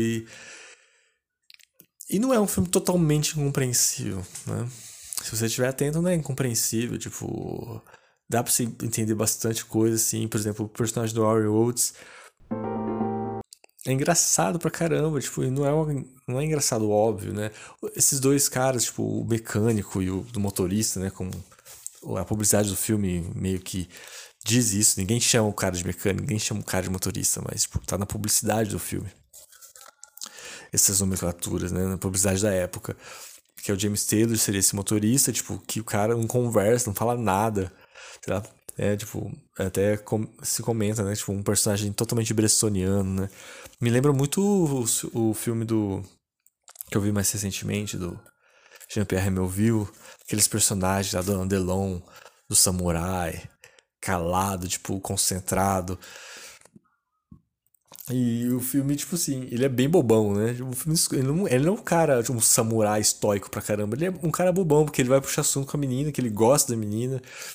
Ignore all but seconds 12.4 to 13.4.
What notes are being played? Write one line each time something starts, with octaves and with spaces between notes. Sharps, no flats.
A2 A4 C5
G4 A#4
A3 G4 A#4
F4 A4
A2 G4 A#4
A3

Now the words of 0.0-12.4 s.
E, e não é um filme totalmente incompreensível, né? Se você estiver atento, não é incompreensível, tipo, dá pra você entender bastante coisa, assim, por exemplo, o personagem do Harry Oates